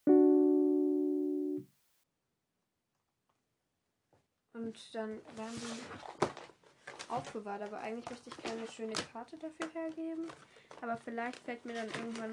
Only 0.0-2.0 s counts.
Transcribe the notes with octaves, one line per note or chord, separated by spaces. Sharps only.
D4 F#4